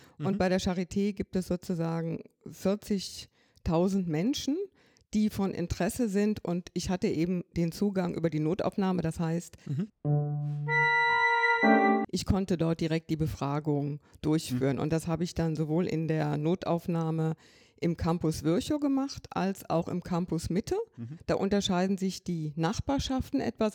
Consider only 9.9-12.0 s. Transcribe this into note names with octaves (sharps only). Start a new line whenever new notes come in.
D3
A#4 B6
B5
A3 C#4 D4 G4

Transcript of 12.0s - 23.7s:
ich konnte dort direkt die Befragung durchführen mhm. und das habe ich dann sowohl in der Notaufnahme im Campus Virchow gemacht als auch im Campus Mitte. Mhm. Da unterscheiden sich die Nachbarschaften etwas.